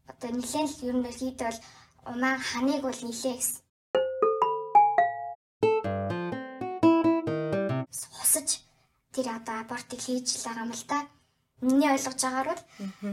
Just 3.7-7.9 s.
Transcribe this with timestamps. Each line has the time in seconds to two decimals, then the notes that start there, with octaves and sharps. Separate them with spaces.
3.95 C5
4.22 A4
4.42 B5
4.75 G#5
4.98 F5
5.63 A4
5.84 G2
6.10 F3
6.32 C4
6.61 F#4
6.83 E4
7.04 E4
7.27 D#3
7.52 G3
7.69 C3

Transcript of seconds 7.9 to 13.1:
хусаж тэр одоо абортыг хийж л байгаа юм л да. Миний ойлгож байгаагаар бол